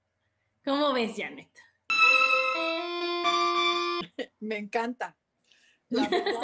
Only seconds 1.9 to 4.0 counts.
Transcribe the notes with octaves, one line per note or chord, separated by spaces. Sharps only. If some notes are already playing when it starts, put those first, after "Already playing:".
Already playing: E6
B4
C5
C5
E4
F4
F4
F4 D6
D6